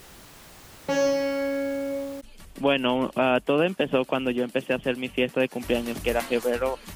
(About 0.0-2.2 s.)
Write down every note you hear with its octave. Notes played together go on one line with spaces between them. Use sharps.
C#4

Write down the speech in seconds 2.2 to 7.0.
Bueno, ah, todo empezó cuando yo empecé a hacer mi fiesta de cumpleaños, que era febrero